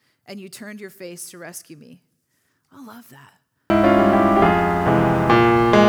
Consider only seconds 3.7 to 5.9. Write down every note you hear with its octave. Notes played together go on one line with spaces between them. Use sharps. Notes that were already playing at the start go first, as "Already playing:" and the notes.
Already playing: G#2 E4
C#4 F4
G3
E4 G4
G4
F2 F4 G#4
C3 E3 G#3
A#2
G#3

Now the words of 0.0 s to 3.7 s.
and you turned your face to rescue me. I love that.